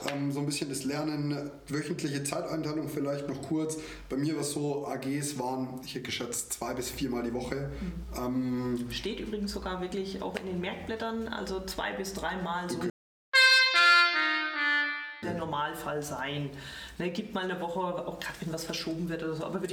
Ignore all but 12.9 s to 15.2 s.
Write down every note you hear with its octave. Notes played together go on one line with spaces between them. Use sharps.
C5
F4
D#4
D4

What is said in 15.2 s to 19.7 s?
der Normalfall sein. Ne, gibt mal eine Woche, auch gerade wenn was verschoben wird oder so, aber würde